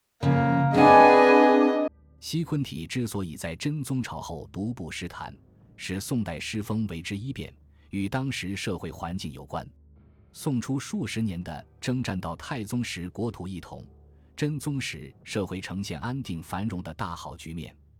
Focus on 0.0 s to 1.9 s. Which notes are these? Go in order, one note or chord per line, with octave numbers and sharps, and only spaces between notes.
C#3 F3 A#3
C4 D4 G#4 B4 D#5 F#5 G#5